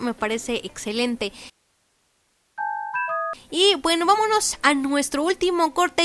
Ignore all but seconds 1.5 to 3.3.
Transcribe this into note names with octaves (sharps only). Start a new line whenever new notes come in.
G#5 A5 G6
B5 G6 G#6 E7
E5 D#6 G#6